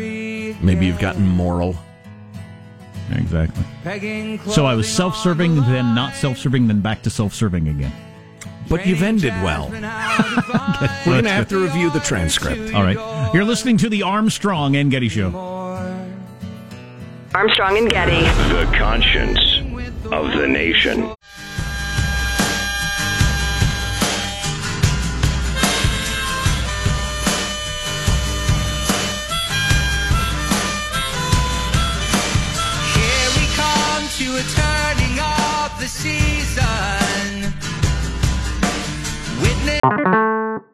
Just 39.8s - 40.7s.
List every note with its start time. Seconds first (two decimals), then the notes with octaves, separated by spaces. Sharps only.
39.83 C3
39.91 G#3
39.98 D4
40.06 F#3
40.13 A3